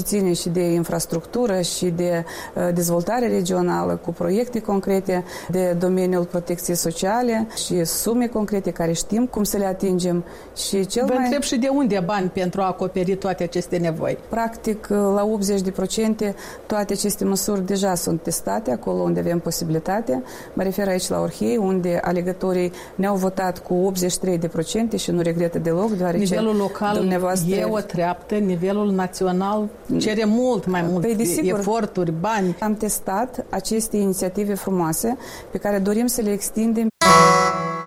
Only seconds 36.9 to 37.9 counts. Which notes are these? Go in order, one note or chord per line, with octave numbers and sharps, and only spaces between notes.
E3 F#3 E4